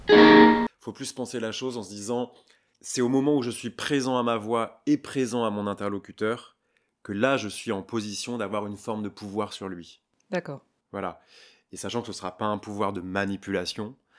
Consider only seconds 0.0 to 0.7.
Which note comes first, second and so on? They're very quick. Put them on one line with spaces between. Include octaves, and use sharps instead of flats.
G#4 D#4 A#3 A#4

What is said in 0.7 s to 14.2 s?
faut plus penser la chose en se disant, c'est au moment où je suis présent à ma voix et présent à mon interlocuteur que là, je suis en position d'avoir une forme de pouvoir sur lui. D'accord. Voilà. Et sachant que ce sera pas un pouvoir de manipulation,